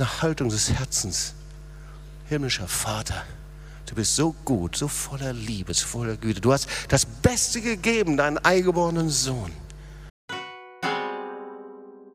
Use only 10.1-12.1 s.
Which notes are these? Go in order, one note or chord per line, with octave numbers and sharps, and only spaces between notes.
F#4 B4
G3 G#3 B3 C4 F#4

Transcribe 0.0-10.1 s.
eine Haltung des Herzens. Himmlischer Vater, Du bist so gut, so voller Liebe, so voller Güte. Du hast das Beste gegeben, deinen eingeborenen Sohn,